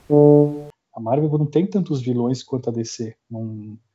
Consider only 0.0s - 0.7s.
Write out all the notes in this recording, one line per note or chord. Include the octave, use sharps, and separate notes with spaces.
D3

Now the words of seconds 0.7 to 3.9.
A Marvel não tem tantos vilões quanto a DC. Não,